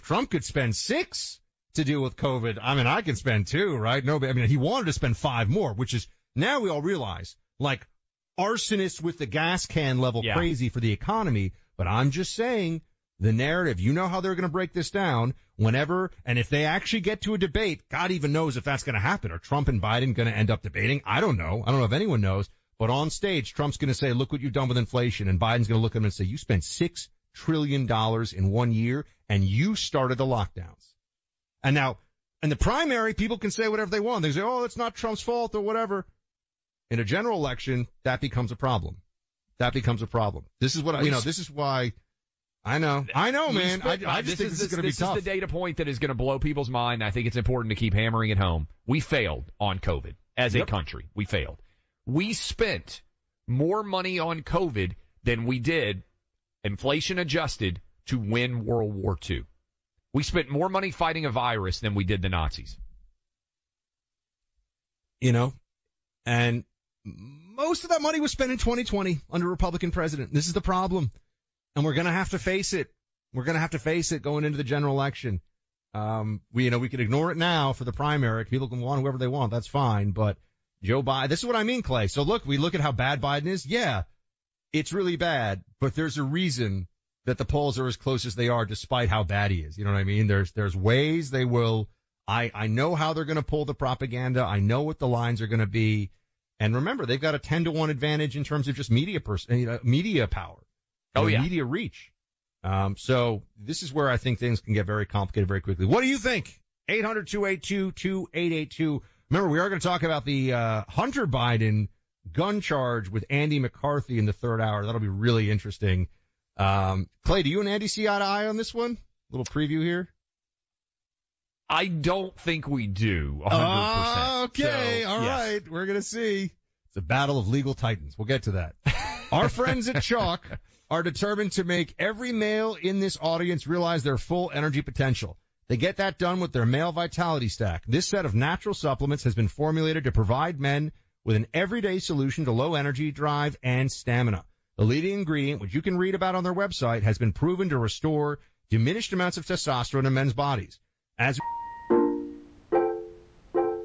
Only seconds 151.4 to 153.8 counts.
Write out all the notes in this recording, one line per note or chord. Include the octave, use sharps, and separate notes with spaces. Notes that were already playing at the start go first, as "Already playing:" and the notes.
Already playing: A#5
A#3 D4 F4 A#4
F4 A4 C5 G5
F4 A4 C5 G5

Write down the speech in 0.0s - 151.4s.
Trump could spend six to deal with COVID, I mean, I can spend two, right? No, I mean, he wanted to spend five more, which is now we all realize, like, arsonist with the gas can level Yeah. crazy for the economy. But I'm just saying, the narrative, you know how they're going to break this down whenever, and if they actually get to a debate, God even knows if that's going to happen. Are Trump and Biden going to end up debating? I don't know. I don't know if anyone knows. But on stage, Trump's going to say, look what you've done with inflation. And Biden's going to look at him and say, you spent six trillion dollars in one year and you started the lockdowns. And now, in the primary, people can say whatever they want. They say, oh, it's not Trump's fault or whatever. In a general election, that becomes a problem. That becomes a problem. This is what I, you know, this is why I know, I know, man. I, I uh, just think this is going to be tough. this is the data point that is going to blow people's mind. I think it's important to keep hammering it home. We failed on COVID as a country. We failed. We spent more money on COVID than we did inflation adjusted to win World War II. We spent more money fighting a virus than we did the Nazis. you know, and most of that money was spent in 2020 under Republican president. This is the problem. And we're going to have to face it. We're going to have to face it going into the general election. Um, we, you know, we could ignore it now for the primary. People can want whoever they want. That's fine. But Joe Biden, this is what I mean, Clay. So look, we look at how bad Biden is. Yeah, it's really bad, but there's a reason that the polls are as close as they are despite how bad he is. You know what I mean? There's, there's ways they will, I, I know how they're going to pull the propaganda. I know what the lines are going to be. And remember, they've got a 10 to 1 advantage in terms of just media person, you know, media power. Oh, yeah. Media reach. Um, so this is where I think things can get very complicated very quickly. What do you think? 800-282-2882. Remember, we are going to talk about the, uh, Hunter Biden gun charge with Andy McCarthy in the third hour. That'll be really interesting. Um, Clay, do you and Andy see eye to eye on this one? Little preview here. I don't think we do. 100%. Ah, okay. So, all yes. right. We're going to see. It's a battle of legal titans. We'll get to that. Our friends at Choq are determined to make every male in this audience realize their full energy potential. They get that done with their male vitality stack. This set of natural supplements has been formulated to provide men with an everyday solution to low energy, drive, and stamina. The leading ingredient, which you can read about on their website, has been proven to restore diminished amounts of testosterone in men's bodies. As